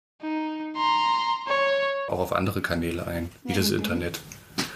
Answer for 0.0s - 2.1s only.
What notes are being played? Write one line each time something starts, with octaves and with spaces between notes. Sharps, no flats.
D#4
A#5 C6
C#5